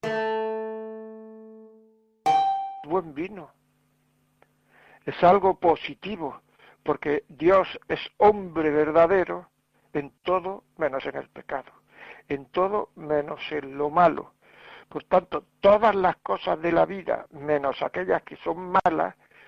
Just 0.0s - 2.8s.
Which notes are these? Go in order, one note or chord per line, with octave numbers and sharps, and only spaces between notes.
A3
G5